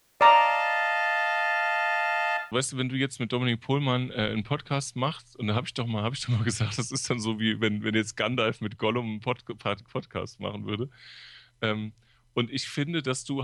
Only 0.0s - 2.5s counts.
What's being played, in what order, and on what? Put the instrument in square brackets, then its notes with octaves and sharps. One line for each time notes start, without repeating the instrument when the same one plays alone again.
[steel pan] D5 A#5 [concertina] D#5 F5 A5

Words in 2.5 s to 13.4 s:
weißt du, wenn du jetzt mit Dominik Pohlmann äh, einen Podcast machst, und da habe ich doch mal, habe ich doch mal gesagt, das ist dann so wie wenn, wenn jetzt Gandalf mit Gollum einen Pod Pod Podcast machen würde. Ähm, und ich finde, dass du